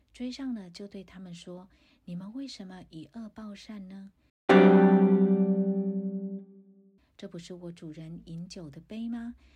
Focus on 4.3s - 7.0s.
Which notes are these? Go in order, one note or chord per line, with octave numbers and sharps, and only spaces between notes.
F#3 G3 C4 D4 G4